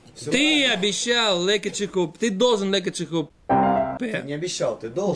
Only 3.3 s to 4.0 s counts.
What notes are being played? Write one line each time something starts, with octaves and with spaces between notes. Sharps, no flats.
C2 C3 G3 C4 G5
F5
E5